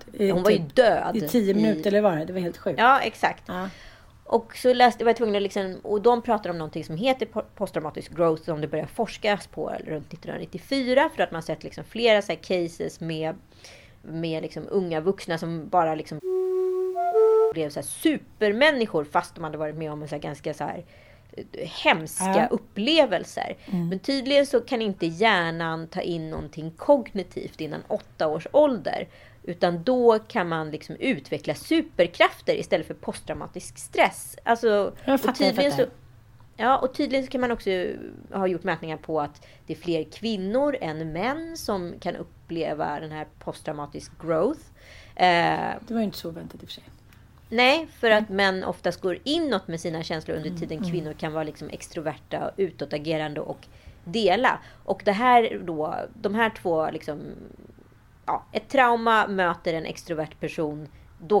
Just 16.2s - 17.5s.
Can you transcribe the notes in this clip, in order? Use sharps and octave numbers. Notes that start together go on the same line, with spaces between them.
F#4
F5
A4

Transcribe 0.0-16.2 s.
i hon var ju typ- död. I tio minuter eller vad var det? Det var helt sjukt. Ja, exakt. Och så läste, var jag tvungen att liksom, och de pratar om någonting som heter po- posttraumatisk growth som det började forskas på runt 1994 för att man sett liksom flera så cases med med liksom unga vuxna som bara liksom